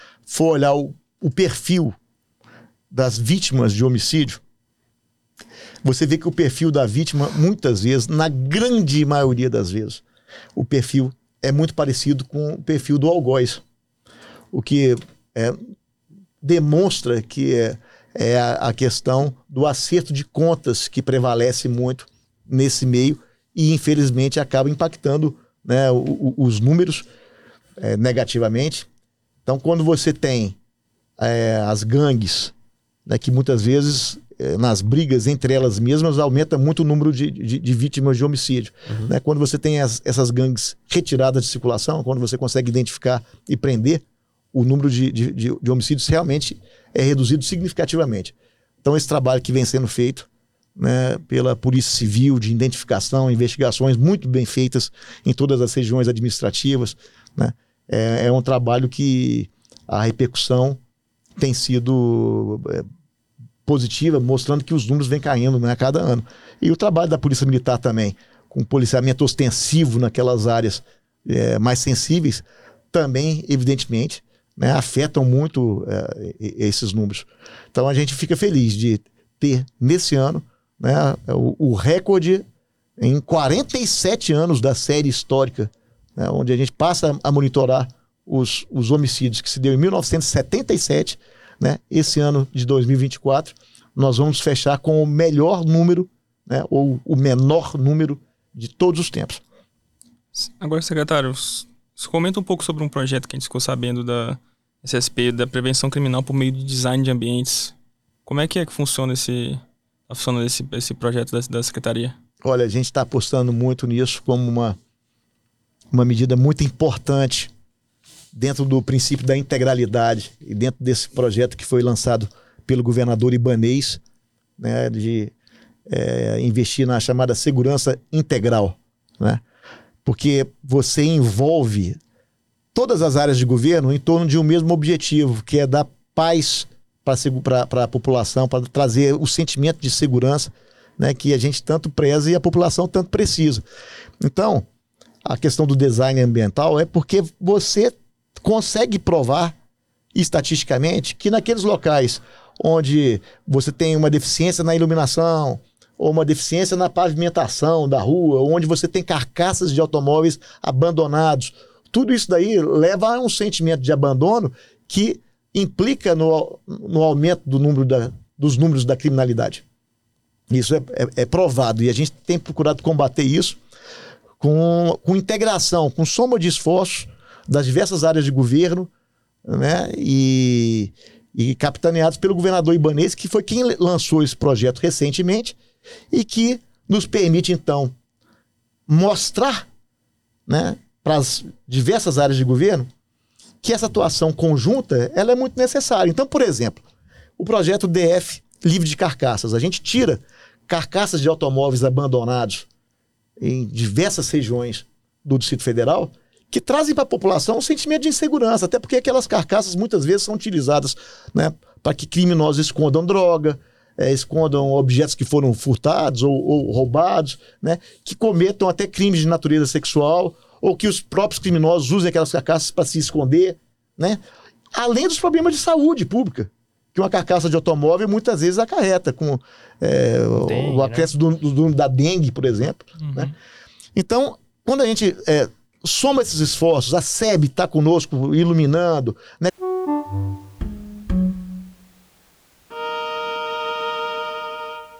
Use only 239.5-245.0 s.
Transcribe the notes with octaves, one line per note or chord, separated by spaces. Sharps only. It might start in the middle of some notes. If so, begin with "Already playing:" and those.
F#4
D4
G2
G#3
F#3
A#4 D#5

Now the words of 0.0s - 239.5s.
for olhar o, o perfil das vítimas de homicídio, você vê que o perfil da vítima, muitas vezes, na grande maioria das vezes, o perfil é muito parecido com o perfil do algoz. O que é, demonstra que é, é a, a questão do acerto de contas que prevalece muito nesse meio e, infelizmente, acaba impactando né, o, o, os números é, negativamente. Então, quando você tem é, as gangues, né, que muitas vezes é, nas brigas entre elas mesmas aumenta muito o número de, de, de vítimas de homicídio. Uhum. Né? Quando você tem as, essas gangues retiradas de circulação, quando você consegue identificar e prender, o número de, de, de homicídios realmente é reduzido significativamente. Então, esse trabalho que vem sendo feito né, pela Polícia Civil de identificação, investigações muito bem feitas em todas as regiões administrativas, né, é, é um trabalho que a repercussão tem sido é, positiva, mostrando que os números vêm caindo né, a cada ano. E o trabalho da Polícia Militar também, com policiamento ostensivo naquelas áreas é, mais sensíveis, também, evidentemente, né, afetam muito é, esses números. Então a gente fica feliz de ter, nesse ano, né, o, recorde em 47 anos da série histórica, né, onde a gente passa a monitorar os, os homicídios que se deu em 1977, né, esse ano de 2024, nós vamos fechar com o melhor número, né, ou o menor número de todos os tempos. Agora, secretário, comenta um pouco sobre um projeto que a gente ficou sabendo da SSP, da prevenção criminal por meio de design de ambientes. Como é que é que funciona esse, tá funcionando esse, esse projeto da, da Secretaria? Olha, a gente está apostando muito nisso como uma, uma medida muito importante dentro do princípio da integralidade e dentro desse projeto que foi lançado pelo governador Ibanês, né, de é, investir na chamada segurança integral, né? Porque você envolve todas as áreas de governo em torno de um mesmo objetivo, que é dar paz para a população, para trazer o sentimento de segurança né, que a gente tanto preza e a população tanto precisa. Então, a questão do design ambiental é porque você consegue provar estatisticamente que naqueles locais onde você tem uma deficiência na iluminação, ou uma deficiência na pavimentação da rua, onde você tem carcaças de automóveis abandonados, tudo isso daí leva a um sentimento de abandono que implica no, no aumento do número da, dos números da criminalidade. Isso é, é, é, provado e a gente tem procurado combater isso com, com integração, com soma de esforços das diversas áreas de governo né, e, e capitaneados pelo governador Ibanez, que foi quem lançou esse projeto recentemente e que nos permite, então, mostrar né, para as diversas áreas de governo que essa atuação conjunta ela é muito necessária. Então, por exemplo, o projeto DF livre de carcaças. A gente tira carcaças de automóveis abandonados em diversas regiões do Distrito Federal que trazem para a população um sentimento de insegurança, até porque aquelas carcaças muitas vezes são utilizadas né, para que criminosos escondam droga, é, escondam objetos que foram furtados ou, ou roubados, né, que cometam até crimes de natureza sexual ou que os próprios criminosos usem aquelas carcaças para se esconder, né? Além dos problemas de saúde pública, que uma carcaça de automóvel muitas vezes acarreta, com é, dengue, o acréscimo né? do, do, da dengue, por exemplo. Uhum. Né? Então, quando a gente é, soma esses esforços, a SEB está conosco iluminando, né?